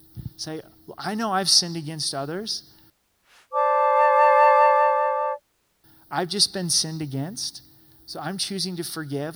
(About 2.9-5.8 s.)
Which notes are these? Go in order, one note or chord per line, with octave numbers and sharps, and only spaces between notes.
C5 D5 A5 D6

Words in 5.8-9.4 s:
I've just been sinned against. So I'm choosing to forgive.